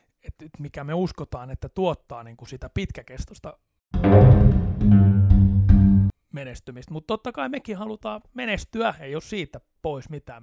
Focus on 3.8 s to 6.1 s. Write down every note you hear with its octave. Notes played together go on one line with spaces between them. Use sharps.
F2
G2
G#2
C3
G#2
G2
F2
G#2
G2
G2
G2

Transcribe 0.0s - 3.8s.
että mikä me uskotaan, että tuottaa niin kuin sitä pitkäkestoista